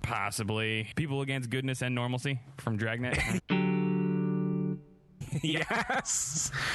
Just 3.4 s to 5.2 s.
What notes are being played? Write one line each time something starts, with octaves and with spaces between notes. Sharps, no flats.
D3 F#3 G4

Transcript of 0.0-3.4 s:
Possibly people against goodness and normalcy from Dragnet.